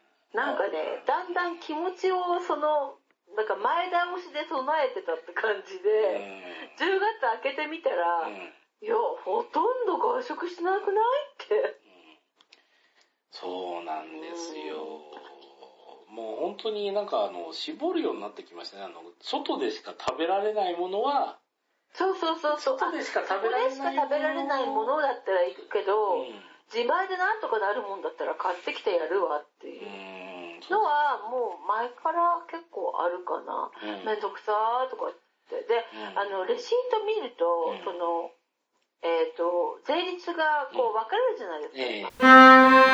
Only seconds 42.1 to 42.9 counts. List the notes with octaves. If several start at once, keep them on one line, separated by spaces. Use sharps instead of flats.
C4
C4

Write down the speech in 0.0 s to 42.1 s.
なんかね、だんだん気持ちをその、なんか前倒しで備えてたって感じで、10月開けてみたら、いや、ほとんど外食してなくない って。そうなんですよ。もう本当になんかあの、絞るようになってきましたね。あの、外でしか食べられないものは、そうそうそうそう。外でしか食べられないもの。しか食べられないものだったら行くけど、うん、自前でなんとかなるもんだったら買ってきてやるわっていうのは、もう前から結構あるかな。うん、めんどくさーとかって。で、うん、あの、レシート見ると、その、えっ、ー、と、税率がこう分かれるじゃないですか、今。